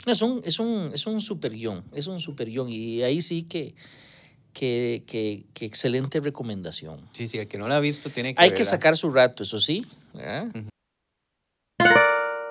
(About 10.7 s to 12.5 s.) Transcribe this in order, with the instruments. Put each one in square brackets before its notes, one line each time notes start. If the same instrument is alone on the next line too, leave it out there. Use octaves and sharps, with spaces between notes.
[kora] F4
F#5
A#4
D5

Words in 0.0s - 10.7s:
Es un, es un, es un super guion, es un super guion. Y ahí sí que, que, que, que excelente recomendación. Sí, sí, el que no la ha visto tiene que Hay que sacar su rato, eso sí,